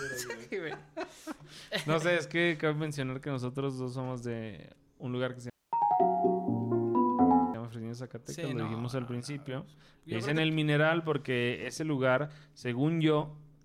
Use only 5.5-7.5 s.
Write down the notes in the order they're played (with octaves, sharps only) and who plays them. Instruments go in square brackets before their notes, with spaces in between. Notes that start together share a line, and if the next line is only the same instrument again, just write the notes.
[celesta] A#5
G#5
F#5
[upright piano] F#3 [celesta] F5
[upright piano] F#3
A#2
F4
[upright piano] B3 [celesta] B5
[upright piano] F2 [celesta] F#5
[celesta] G#5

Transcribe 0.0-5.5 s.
Sí. No sé, es que cabe mencionar que nosotros dos somos de un lugar que se